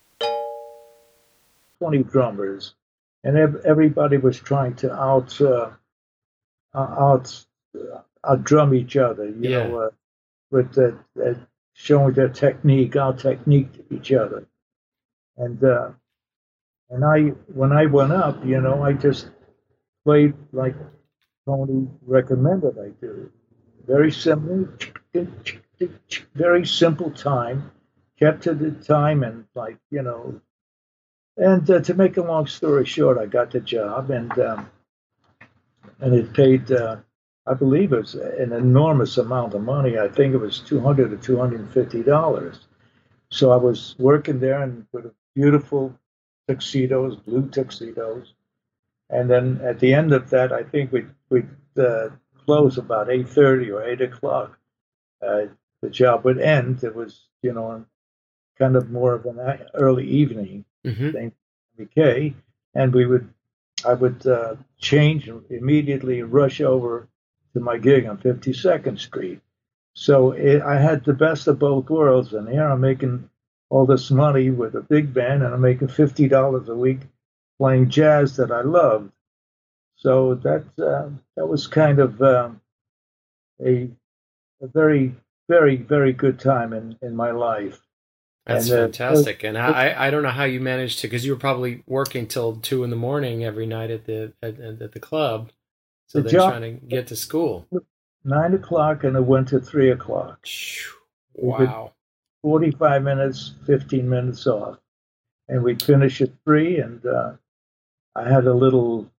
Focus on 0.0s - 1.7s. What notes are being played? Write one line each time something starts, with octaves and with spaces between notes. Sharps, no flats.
A#4 D5 G#5